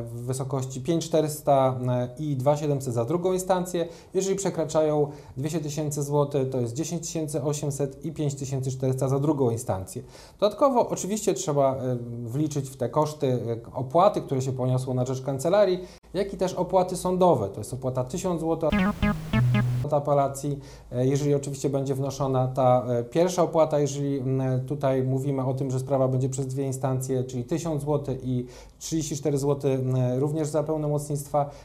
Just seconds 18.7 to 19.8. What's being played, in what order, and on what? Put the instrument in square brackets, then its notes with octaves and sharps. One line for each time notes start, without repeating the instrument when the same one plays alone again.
[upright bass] E3 [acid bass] G#3
[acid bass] F#3
G#3
[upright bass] D#3 [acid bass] G#3
[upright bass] B2 [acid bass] A3
[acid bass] G#3